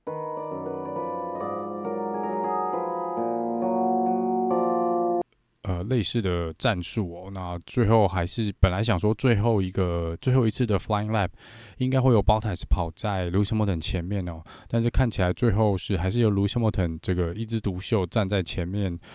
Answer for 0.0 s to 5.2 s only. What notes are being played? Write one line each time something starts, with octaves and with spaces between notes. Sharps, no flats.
D#3 B4
D5
F#2
B4
D5
F3 B4
D#5
G#2 D5
F#3 A#4
G#4
A#4
F#3 G#4
G#4
F3 B4
A#2
F#3
F#3
F3 D5